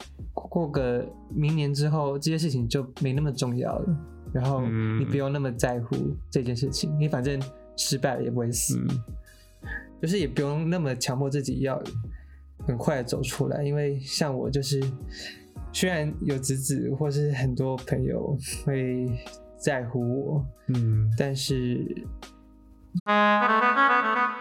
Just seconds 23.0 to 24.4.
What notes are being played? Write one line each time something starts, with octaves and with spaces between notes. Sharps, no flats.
G#3
B3
A3
B3
C#4
B3
A3
B3